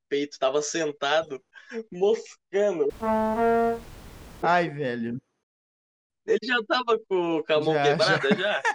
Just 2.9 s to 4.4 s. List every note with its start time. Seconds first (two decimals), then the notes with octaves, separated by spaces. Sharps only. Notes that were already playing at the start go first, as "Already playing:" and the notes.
3.02 A3
3.35 A#3